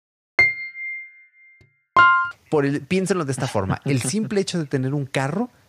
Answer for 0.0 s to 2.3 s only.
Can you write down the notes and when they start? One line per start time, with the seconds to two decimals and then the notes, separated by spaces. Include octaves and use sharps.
0.39 C7
1.97 C6 F6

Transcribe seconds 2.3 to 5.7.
por el, piénsenlo de esta forma: el simple hecho de tener un carro